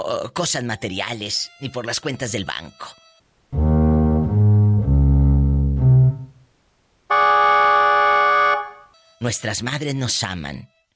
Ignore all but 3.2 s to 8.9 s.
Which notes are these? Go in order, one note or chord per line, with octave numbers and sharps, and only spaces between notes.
D#2
G#2
C#2
C3
G#4 D5 F#5 C#6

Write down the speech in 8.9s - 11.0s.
Nuestras madres nos aman